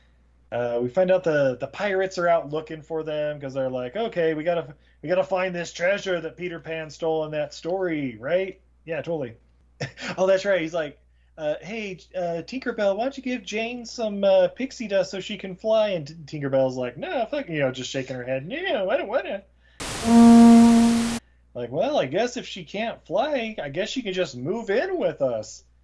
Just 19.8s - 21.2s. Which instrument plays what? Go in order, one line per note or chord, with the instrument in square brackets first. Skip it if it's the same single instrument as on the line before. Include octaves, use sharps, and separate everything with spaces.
[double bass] A#3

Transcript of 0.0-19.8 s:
Uh, we find out the, the pirates are out looking for them because they're like, okay, we gotta we gotta find this treasure that Peter Pan stole in that story, right? Yeah, totally. oh, that's right. He's like, uh, hey, uh, Tinkerbell, why don't you give Jane some uh, pixie dust so she can fly? And Tinkerbell's like, no, fuck, you know, just shaking her head. No, I don't want to.